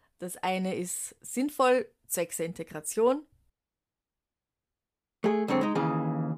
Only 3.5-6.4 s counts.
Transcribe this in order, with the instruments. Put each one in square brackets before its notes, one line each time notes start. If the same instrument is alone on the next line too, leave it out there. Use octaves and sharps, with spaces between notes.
[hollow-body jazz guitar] A3 G#4
C#2 F#2 D3 C4 C#5
G#3 D#4
D#2 C#3 E3 G#4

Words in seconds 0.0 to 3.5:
Das eine ist sinnvoll, zwecks der Integration,